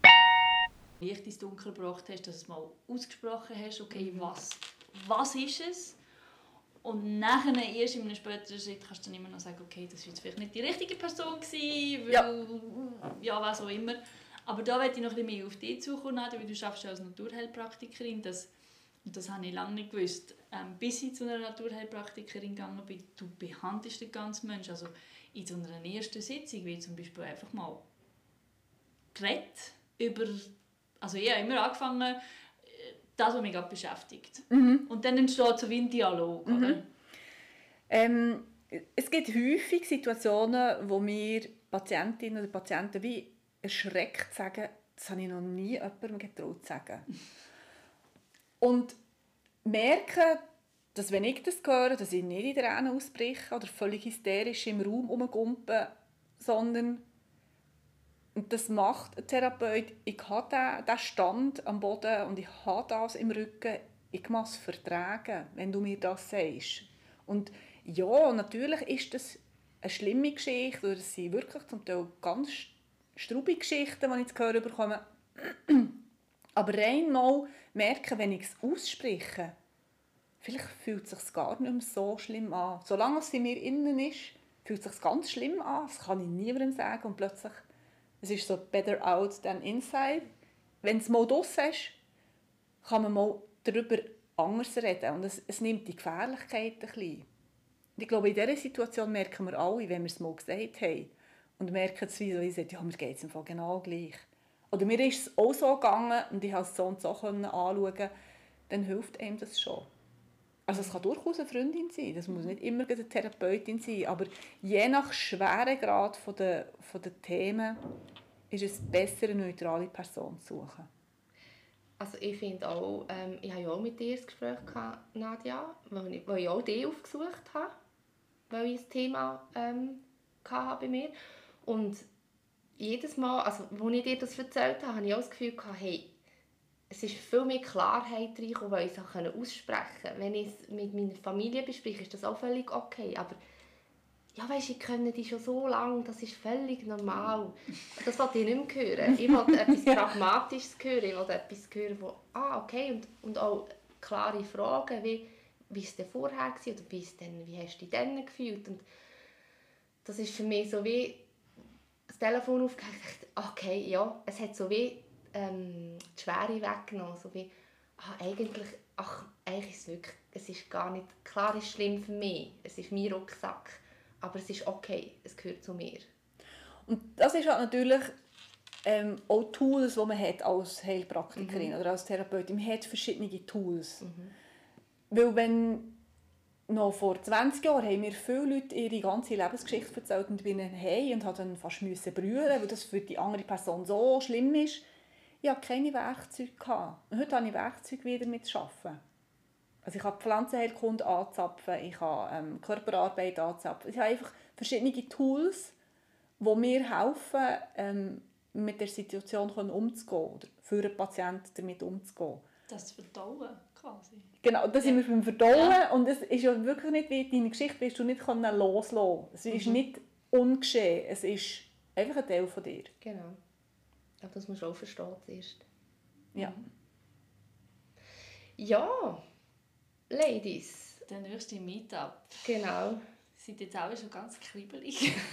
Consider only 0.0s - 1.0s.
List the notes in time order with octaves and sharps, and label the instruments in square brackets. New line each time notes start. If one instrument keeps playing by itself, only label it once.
[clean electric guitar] F#5 A5 A#5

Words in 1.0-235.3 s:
Licht ins Dunkel gebracht hast, dass du es mal ausgesprochen hast, okay, was, was ist es? Und nachher, erst in einem späteren Schritt, kannst du dann immer noch sagen, okay, das war jetzt vielleicht nicht die richtige Person, gewesen, weil, ja. was auch immer. Aber da werde ich noch ein bisschen mehr auf dich zukommen, weil du arbeitest als Naturheilpraktikerin. Das, und das habe ich lange nicht gewusst. Ähm, bis ich zu einer Naturheilpraktikerin gegangen bin, du behandelst den ganzen Menschen. Also in so einer ersten Sitzung wie zum Beispiel einfach mal geredet über... Also ich habe immer angefangen, äh, das, was mich gerade beschäftigt. Mhm. Und dann entsteht so wie ein Dialog, oder? Ähm, es gibt häufig Situationen, wo mir Patientinnen oder Patienten wie erschreckt sagen, das habe ich noch nie jemandem getraut zu sagen. Und merken, dass wenn ich das höre, dass ich nicht in Tränen ausbreche oder völlig hysterisch im Raum rumgumpe, sondern und das macht ein Therapeut. Ich habe diesen, diesen Stand am Boden und ich habe das im Rücken. Ich kann es vertragen, wenn du mir das sagst. Und ja, natürlich ist das eine schlimme Geschichte, oder es sind wirklich zum Teil ganz strubige Geschichten, die ich zu hören bekomme. Aber rein mal merken, wenn ich es ausspreche, vielleicht fühlt es sich gar nicht mehr so schlimm an. Solange es in mir innen ist, fühlt es sich ganz schlimm an. Das kann ich niemandem sagen. Und plötzlich, es ist so better out than inside. Wenn es mal draussen ist, kann man mal darüber anders reden. Und es, es nimmt die Gefährlichkeit ein bisschen. Und ich glaube, in dieser Situation merken wir alle, wenn wir es mal gesagt haben, und merken es wie so, ich sage, ja, mir geht es im Fall genau gleich. Oder mir ist es auch so gegangen und ich konnte es so und so anschauen, dann hilft einem das schon. Also es kann durchaus eine Freundin sein, das muss nicht immer eine Therapeutin sein, aber je nach Schweregrad von der, von der Themen ist es besser, eine neutrale Person zu suchen. Also ich finde auch, ähm, ich hatte ja auch mit dir ein Gespräch, gehabt, Nadja, wo ich, wo ich auch dich aufgesucht habe, weil ich ein Thema ähm, hatte bei mir und jedes Mal, also als ich dir das erzählt habe, hatte ich auch das Gefühl, gehabt, hey, es ist viel mehr Klarheit reingekommen, weil ich es auch aussprechen konnte. Wenn ich es mit meiner Familie bespreche, ist das auch völlig okay, aber ja, weißt, ich kenne die schon so lange, das ist völlig normal. Das wollte ich nicht mehr hören. Ich wollte etwas Pragmatisches hören, ich wollte etwas hören, wo, ah, okay, und, und auch klare Fragen, wie, wie es denn vorher war oder wie, denn, wie hast du dich dann gefühlt. Und das ist für mich so wie das Telefon aufgehängt, okay, ja, es hat so wie ähm, die Schwere weggenommen, so wie, ah, eigentlich, ach, eigentlich ist es wirklich, es ist gar nicht, klar ist schlimm für mich, es ist mein Rucksack, aber es ist okay, es gehört zu mir. Und das ist halt natürlich ähm, auch Tools, die man hat als Heilpraktikerin mhm. oder als Therapeutin. Man hat verschiedene Tools. Mhm. Weil wenn noch vor 20 Jahren haben mir viele Leute ihre ganze Lebensgeschichte erzählt und bin dann hey und dann fast müssen brüllen, weil das für die andere Person so schlimm ist. Ich hatte keine Werkzeuge. Und heute habe ich Werkzeuge wieder mit zu arbeiten. Also ich habe Pflanzenheilkunde anzapfen, ich habe ähm, Körperarbeit anzapfen. Ich habe einfach verschiedene Tools, die mir helfen, ähm, mit der Situation umzugehen oder für einen Patienten damit umzugehen. Das Verdauen quasi. Genau, da sind wir beim Verdauen ja. und es ist ja wirklich nicht wie deine Geschichte, wirst du nicht loslassen Es ist mhm. nicht ungeschehen, es ist einfach ein Teil von dir. Genau. Aber das musst du auch verstehen zuerst. Ja. Ja, Ladies. Der nächste Meetup. Genau. Seid jetzt auch schon ganz kribbelig.